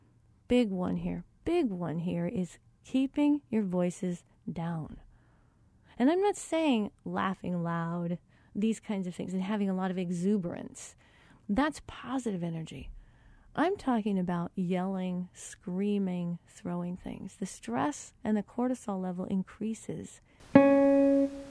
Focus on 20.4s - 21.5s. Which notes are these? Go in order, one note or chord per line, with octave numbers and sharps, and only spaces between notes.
C#4